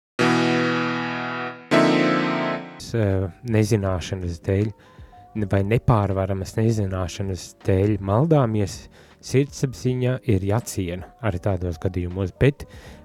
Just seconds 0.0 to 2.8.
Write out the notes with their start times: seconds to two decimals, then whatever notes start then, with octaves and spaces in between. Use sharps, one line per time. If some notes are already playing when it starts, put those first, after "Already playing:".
0.19 B2 E3 B3
1.71 D3 F3 A#3 C4 D#4 E5